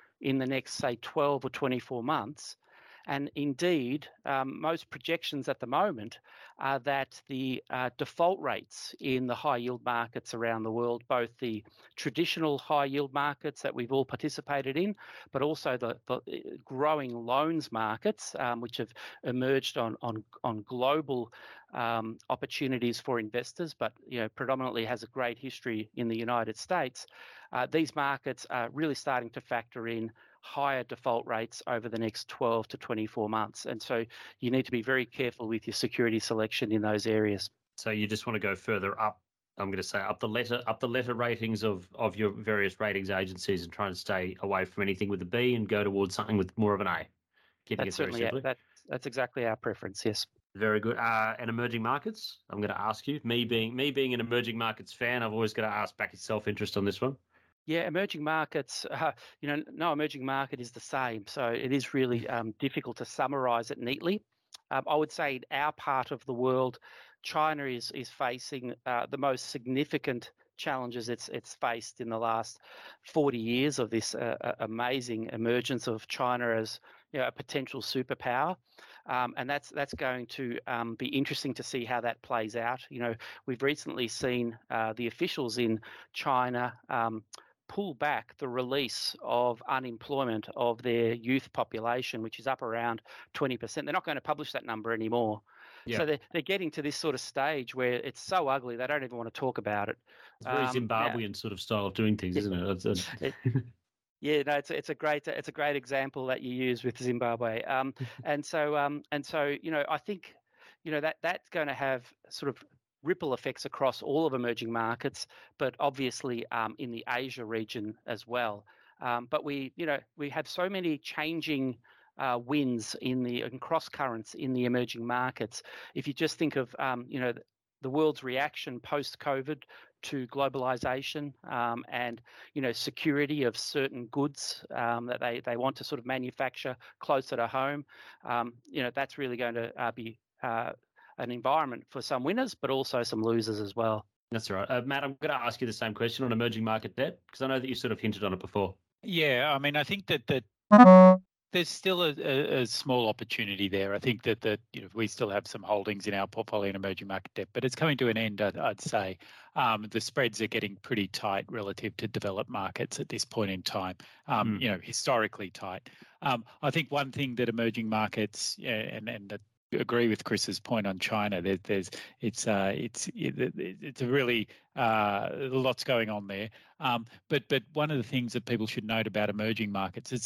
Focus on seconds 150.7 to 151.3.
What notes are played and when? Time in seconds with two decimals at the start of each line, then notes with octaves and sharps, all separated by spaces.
150.72 G#3
150.78 B3
150.85 F#3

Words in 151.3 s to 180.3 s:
there's still a, a, a, small opportunity there. I think that that you know we still have some holdings in our portfolio in emerging market debt, but it's coming to an end. I'd, I'd say um, the spreads are getting pretty tight relative to developed markets at this point in time. Um, mm. You know, historically tight. Um, I think one thing that emerging markets yeah, and and that agree with Chris's point on China. There, there's it's uh, it's it, it's a really uh, lots going on there. Um, but but one of the things that people should note about emerging markets is